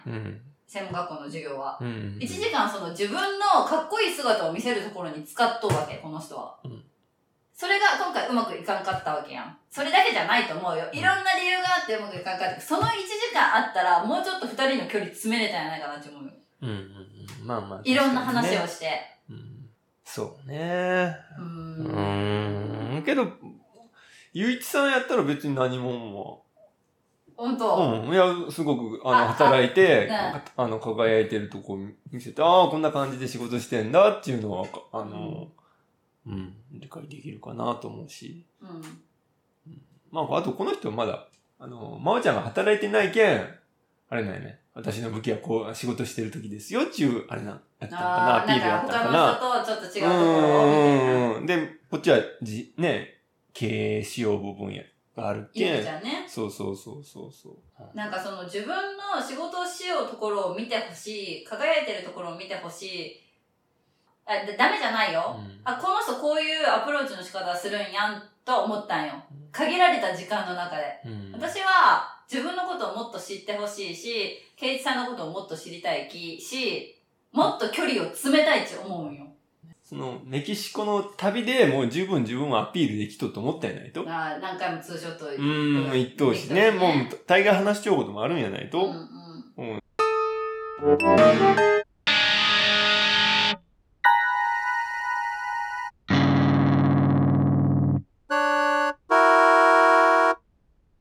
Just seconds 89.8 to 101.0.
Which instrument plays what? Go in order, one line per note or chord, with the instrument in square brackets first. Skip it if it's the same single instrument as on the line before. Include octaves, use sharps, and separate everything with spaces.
[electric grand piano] A4 D#6
[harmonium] F#2 D3
[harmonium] F#2 G3 E4 [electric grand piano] E7
[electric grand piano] A#2 D#3 A3 [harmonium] D#5
[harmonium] G4
[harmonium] G#4 [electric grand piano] D#5 A5 G6
[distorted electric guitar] G#3 D4
[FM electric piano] G#5 A#5 B5 F#6 A#6 B6
[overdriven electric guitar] G2 C#3
[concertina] D4 C#5 F#6
E4 F#4 A#4